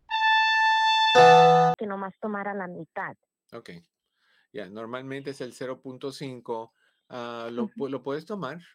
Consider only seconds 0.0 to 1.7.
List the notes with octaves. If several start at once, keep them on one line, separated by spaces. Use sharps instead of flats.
A5
E3 B3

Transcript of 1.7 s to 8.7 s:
que nomás tomara la mitad. Ok. Ya, normalmente es el 0.5. ah, lo, lo puedes tomar.